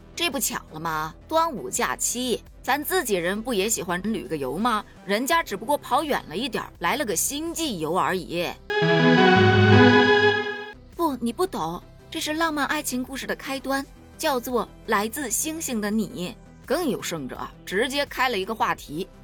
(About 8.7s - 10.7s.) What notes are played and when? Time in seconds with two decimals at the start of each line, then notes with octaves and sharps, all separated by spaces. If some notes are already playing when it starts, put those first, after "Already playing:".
Already playing: G#4
8.82 E3
9.00 B3
9.18 F#3 F#4
9.36 G#2
9.54 G#2
9.72 B3 G#4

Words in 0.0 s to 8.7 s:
这不巧了吗？端午假期，咱自己人不也喜欢旅个游吗？人家只不过跑远了一点，来了个星际游而已。